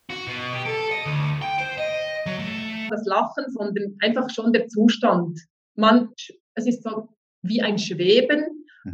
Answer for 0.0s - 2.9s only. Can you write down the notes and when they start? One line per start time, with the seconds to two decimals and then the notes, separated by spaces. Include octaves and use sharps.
0.10 F#4
0.27 B2
0.53 G4
0.66 A4
0.91 D#5
1.06 D2
1.42 G5
1.59 C5
1.78 D#5
2.26 F#3
2.39 A3